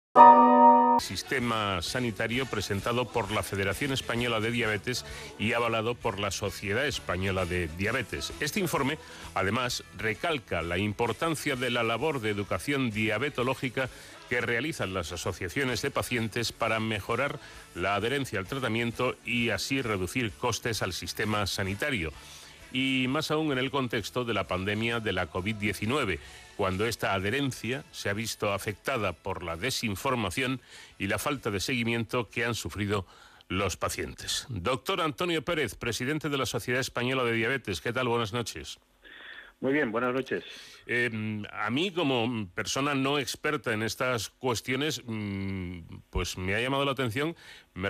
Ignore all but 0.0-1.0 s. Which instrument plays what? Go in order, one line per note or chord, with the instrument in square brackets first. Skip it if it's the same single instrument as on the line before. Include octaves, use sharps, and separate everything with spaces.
[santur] B3 D5 A#5 D#6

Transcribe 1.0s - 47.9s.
sistema sanitario presentado por la Federación Española de Diabetes y avalado por la Sociedad Española de Diabetes. Este informe, además, recalca la importancia de la labor de educación diabetológica que realizan las asociaciones de pacientes para mejorar la adherencia al tratamiento y así reducir costes al sistema sanitario. Y más aún en el contexto de la pandemia de la COVID-19, cuando esta adherencia se ha visto afectada por la desinformación y la falta de seguimiento que han sufrido los pacientes. Doctor Antonio Pérez, presidente de la Sociedad Española de Diabetes, ¿qué tal? Buenas noches. Muy bien, buenas noches. Eh, a mí, como persona no experta en estas cuestiones, mm, pues me ha llamado la atención, me